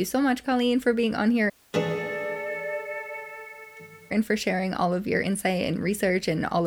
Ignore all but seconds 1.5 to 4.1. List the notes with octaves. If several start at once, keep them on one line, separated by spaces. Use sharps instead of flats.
E3 A3 D4 G#4 A4 D5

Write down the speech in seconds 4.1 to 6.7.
and for sharing all of your insight and research and all